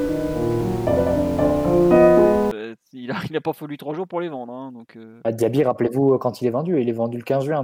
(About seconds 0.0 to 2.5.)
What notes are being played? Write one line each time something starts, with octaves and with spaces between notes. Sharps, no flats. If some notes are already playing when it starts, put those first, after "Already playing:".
Already playing: D4 B4
D#3
A#2
F#3
F1 D5
B4
D5
D3
D2 D5
F3
B3 D#5
G#3